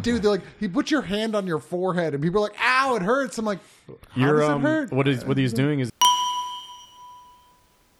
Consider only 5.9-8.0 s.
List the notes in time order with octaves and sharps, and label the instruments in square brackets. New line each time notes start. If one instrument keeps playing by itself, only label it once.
[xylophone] B5 G7